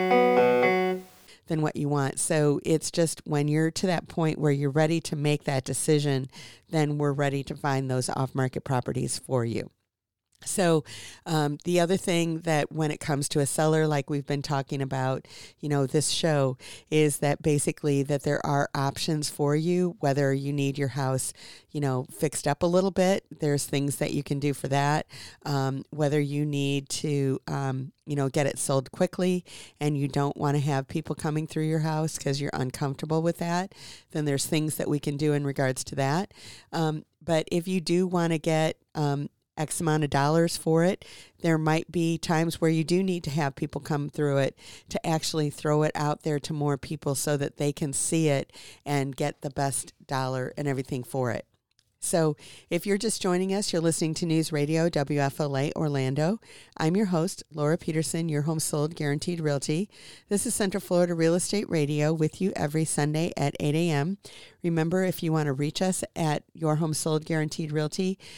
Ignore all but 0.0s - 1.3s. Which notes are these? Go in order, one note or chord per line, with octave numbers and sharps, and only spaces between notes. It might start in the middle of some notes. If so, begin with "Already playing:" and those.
Already playing: F#3
B3
B2
F#3